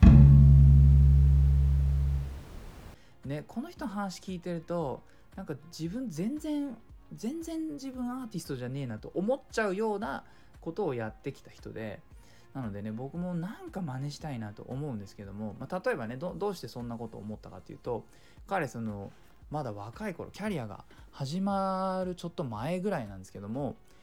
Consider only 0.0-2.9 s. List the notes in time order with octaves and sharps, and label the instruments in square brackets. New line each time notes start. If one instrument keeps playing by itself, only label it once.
[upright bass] C#2 A3